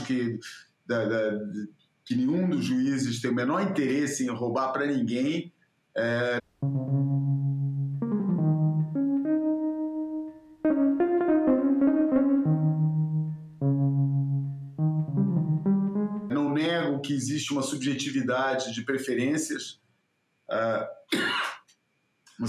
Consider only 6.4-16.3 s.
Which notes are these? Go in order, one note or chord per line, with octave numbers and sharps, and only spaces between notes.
C#3
C3
C#3
A#3
G#3
G3
F3
D#3
C#4
D#4
D#4
C#4
F4
F4
D#4
C4
C#4
C#4
D#4
C4
C#4
D#3
C#3
D#3
C#3
G3
F3
D#3
G3
G#3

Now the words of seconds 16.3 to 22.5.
não nego que existe uma subjetividade de preferências. É, uma